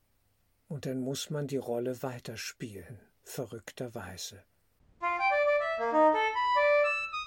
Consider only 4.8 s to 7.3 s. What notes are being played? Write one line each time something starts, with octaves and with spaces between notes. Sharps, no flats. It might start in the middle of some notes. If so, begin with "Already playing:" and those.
F4
G5
D5
D5
E5
A#3
D#4
A4
B5
D5
E6
D#6